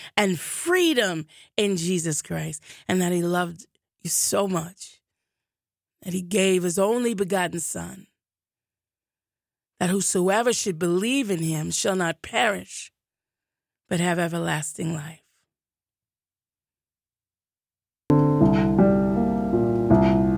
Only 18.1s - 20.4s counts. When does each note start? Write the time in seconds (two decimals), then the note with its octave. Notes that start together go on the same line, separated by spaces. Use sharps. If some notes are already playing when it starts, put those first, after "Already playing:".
Already playing: D3 C4
18.41 C2
18.78 G3
19.16 A#3
19.53 A#2
19.90 C2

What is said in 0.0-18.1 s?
and freedom in Jesus Christ, and that He loved you so much that He gave His only begotten Son, that whosoever should believe in Him shall not perish, but have everlasting life.